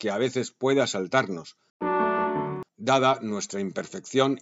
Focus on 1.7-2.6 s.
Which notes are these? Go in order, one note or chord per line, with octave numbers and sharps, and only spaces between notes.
F#3 D4
A3
F#3
D3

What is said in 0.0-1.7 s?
que a veces puede asaltarnos,